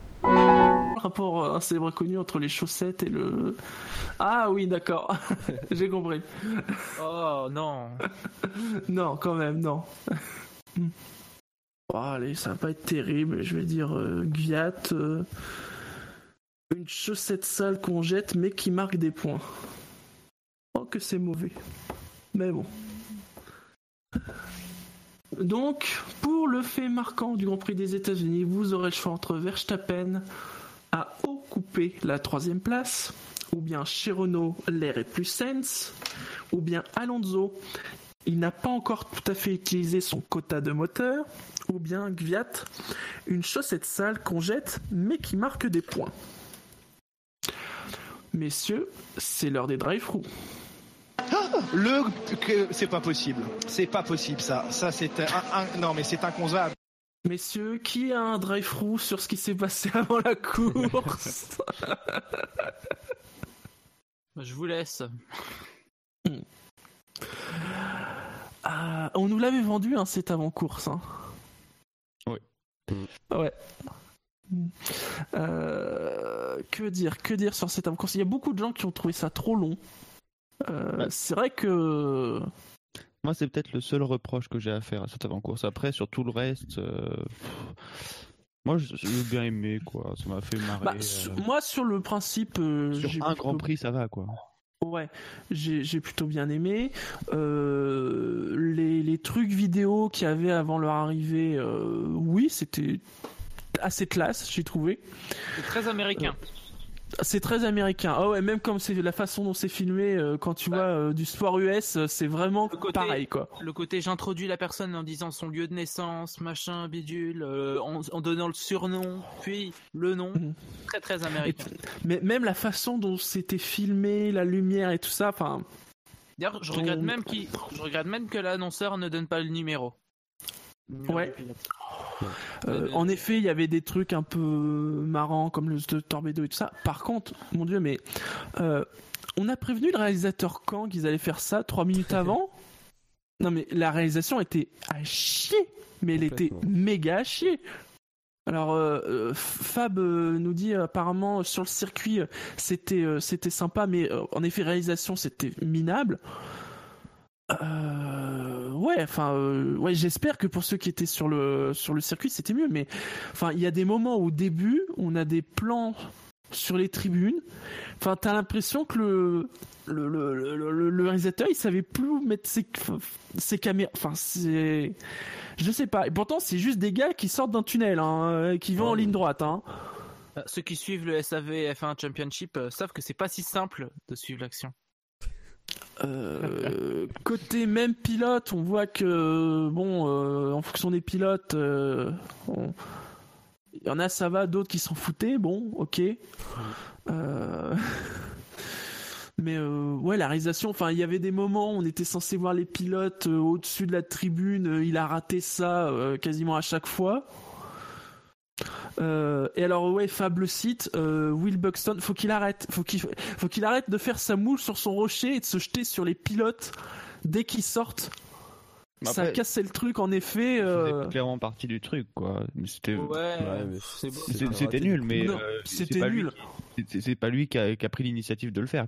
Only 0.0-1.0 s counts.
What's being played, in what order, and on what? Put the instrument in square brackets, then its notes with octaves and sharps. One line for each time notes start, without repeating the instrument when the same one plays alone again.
[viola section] F#3 B3 F#4 B4 [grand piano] B5
[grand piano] A5
G#5
A5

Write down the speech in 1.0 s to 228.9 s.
le rapport euh, célèbre connu entre les chaussettes et le. Ah oui, d'accord. J'ai compris. Oh non. Non, quand même, non. Bon, allez, ça va pas être terrible. Je vais dire euh, Gviat. euh, une chaussette sale qu'on jette, mais qui marque des points. Oh, que c'est mauvais. Mais bon. Donc, pour le fait marquant du Grand Prix des États-Unis, vous aurez le choix entre Verstappen à haut coupé la troisième place, ou bien chez Renault, l'air est plus sense, ou bien Alonso, il n'a pas encore tout à fait utilisé son quota de moteur, ou bien Gviat, une chaussette sale qu'on jette, mais qui marque des points. Messieurs, c'est l'heure des drive-thru. Le que c'est pas possible. C'est pas possible ça. Ça c'est un, un- non mais c'est inconcevable. Messieurs, qui a un drive-thru sur ce qui s'est passé avant la course Je vous laisse. Ah, On nous l'avait vendu, hein, cette avant-course. Hein. Oui. Ouais. Euh, que dire, que dire sur cette avant-course Il y a beaucoup de gens qui ont trouvé ça trop long. Euh, Ouais. C'est vrai que Moi, c'est peut-être le seul reproche que j'ai à faire à cette avant-course. Après, sur tout le reste, euh, moi, j'ai bien aimé, quoi. Ça m'a fait marrer. bah, moi sur le principe, Sur un Grand Prix, ça va, quoi. Ouais, j'ai j'ai plutôt bien aimé. Euh, les, les trucs vidéo qu'il y avait avant leur arrivée, euh, oui, c'était assez classe, j'ai trouvé. C'est très américain. C'est très américain. Ah ouais, même comme c'est la façon dont c'est filmé, euh, quand tu Bah. vois euh, du sport US, euh, c'est vraiment Le côté- pareil, quoi. Le côté j'introduis la personne en disant son lieu de naissance, machin, bidule, euh, en, en donnant le surnom, puis le nom. Mhm. Très très américain. mais même la façon dont c'était filmé, la lumière et tout ça, enfin, D'ailleurs, je regrette même qu'il, je regrette même que l'annonceur ne donne pas le numéro. Ouais. Euh, Euh, en effet, il y avait des trucs un peu marrants comme le Torpedo et tout ça. Par contre, mon dieu, mais euh, on a prévenu le réalisateur quand qu'ils allaient faire ça trois minutes avant. Non mais la réalisation était à chier, mais elle était méga à chier. Alors euh, euh, Fab euh, nous dit euh, apparemment sur le circuit c'était euh, c'était sympa, mais euh, en effet réalisation c'était minable. Euh, ouais, enfin, euh, ouais, j'espère que pour ceux qui étaient sur le sur le circuit, c'était mieux. Mais enfin, il y a des moments au début, on a des plans sur les tribunes. Enfin, t'as l'impression que le le, le, le, le- réalisateur, il savait plus où mettre ses ses caméras. Enfin, c'est, je sais pas. Et pourtant, c'est juste des gars qui sortent d'un tunnel, hein, euh, qui vont en ligne droite, hein. Euh, Ceux qui suivent le SAV F1 Championship euh, savent que c'est pas si simple de suivre l'action. Euh, côté même pilote, on voit que bon, euh, en fonction des pilotes, euh, on- il y en a ça va, d'autres qui s'en foutaient. Bon, ok. Mais ouais, la réalisation. Enfin, il y avait des moments où on était censé voir les pilotes au-dessus de la tribune. il a raté ça quasiment à chaque fois. Euh, et alors ouais, Fab le cite, euh, Will Buxton, faut qu'il arrête, faut qu'il faut qu'il arrête de faire sa moule sur son rocher et de se jeter sur les pilotes dès qu'ils sortent. Ça après, cassait le truc en effet. Euh, clairement partie du truc, quoi. C'était, Ouais, Ouais, c'était nul, mais euh, c'était c'est pas lui nul. qui- c'est- pas lui qui a, qui a pris l'initiative de le faire,